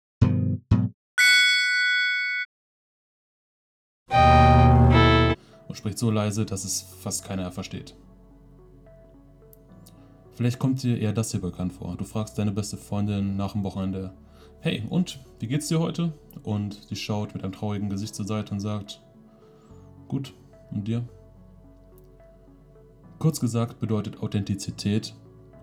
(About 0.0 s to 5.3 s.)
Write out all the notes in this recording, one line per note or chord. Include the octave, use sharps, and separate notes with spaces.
G2 B2 D#3 F3
G#2 B2 F#3
F#6 B6 C#7
D#2 B2 D#5 G5
E4 A4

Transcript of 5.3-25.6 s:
und spricht so leise, dass es fast keiner versteht. Vielleicht kommt dir eher das hier bekannt vor. Du fragst deine beste Freundin nach dem Wochenende, hey, und, wie geht's dir heute? Und sie schaut mit einem traurigen Gesicht zur Seite und sagt, gut, und dir? Kurz gesagt bedeutet Authentizität,